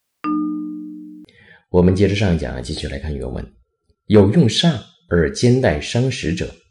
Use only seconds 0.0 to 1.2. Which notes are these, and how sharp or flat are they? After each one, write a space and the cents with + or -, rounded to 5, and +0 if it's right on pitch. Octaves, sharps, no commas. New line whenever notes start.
F#3 +0 A#3 -5 D#4 -45